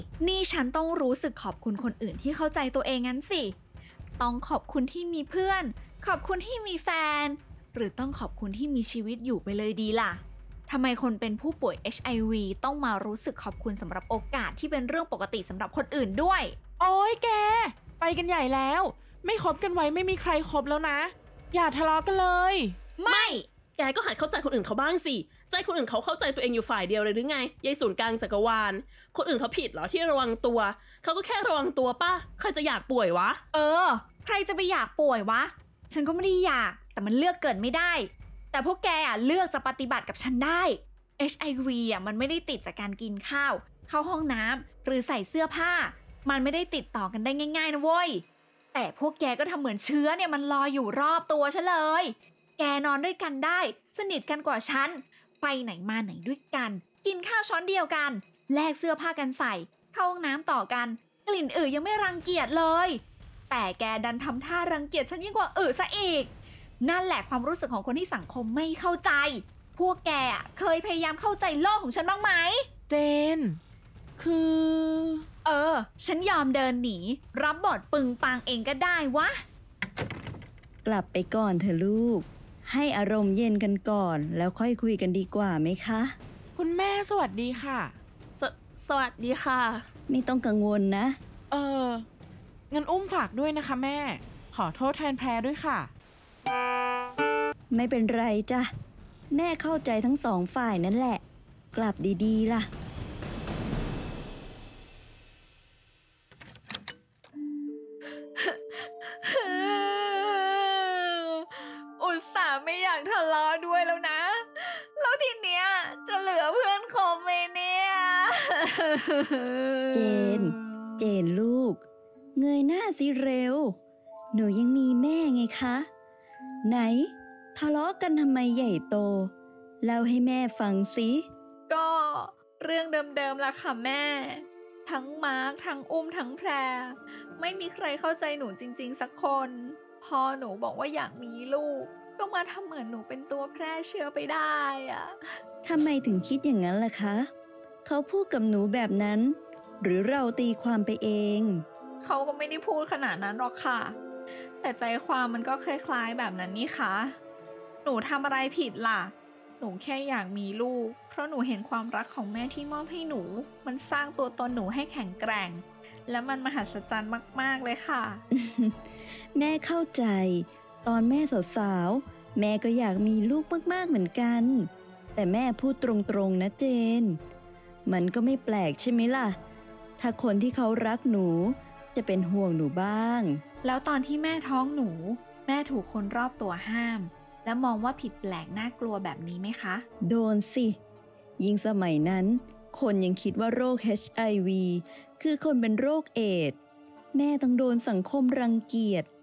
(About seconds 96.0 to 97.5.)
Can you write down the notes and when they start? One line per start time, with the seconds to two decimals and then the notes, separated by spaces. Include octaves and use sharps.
96.46 B3 G5
97.18 D4 A4